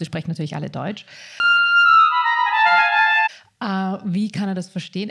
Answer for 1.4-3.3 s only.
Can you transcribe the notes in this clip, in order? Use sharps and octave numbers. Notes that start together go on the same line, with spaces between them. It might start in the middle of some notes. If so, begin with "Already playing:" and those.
Already playing: F6
E6
D#6
B5
A#5
B5
G#5
A5
F5
G#5
A5